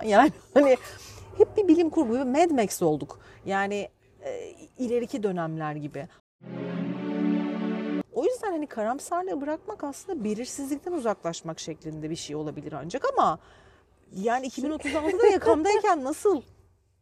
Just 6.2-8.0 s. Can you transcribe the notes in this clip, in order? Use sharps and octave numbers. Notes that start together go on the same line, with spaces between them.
C3 F3 G#3 C#4
F#3 A3 D4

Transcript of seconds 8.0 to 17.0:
O yüzden hani karamsarlığı bırakmak aslında belirsizlikten uzaklaşmak şeklinde bir şey olabilir ancak ama yani 2036'da yakamdayken nasıl?